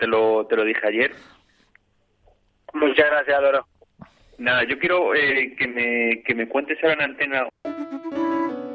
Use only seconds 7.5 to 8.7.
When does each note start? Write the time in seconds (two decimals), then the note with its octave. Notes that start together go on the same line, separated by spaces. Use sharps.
7.65 D4 E4
7.77 D4
7.91 C#4
8.03 E4
8.12 C#4
8.15 D4 E4
8.31 C#4
8.49 B3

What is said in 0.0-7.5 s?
te lo, te lo dije ayer. Muchas gracias, Álvaro. Nada, yo quiero eh, que, me, que me cuentes ahora en antena